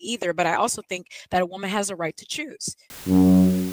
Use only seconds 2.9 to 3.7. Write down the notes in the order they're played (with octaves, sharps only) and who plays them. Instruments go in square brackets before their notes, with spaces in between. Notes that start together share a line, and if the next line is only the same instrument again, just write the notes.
[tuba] F#2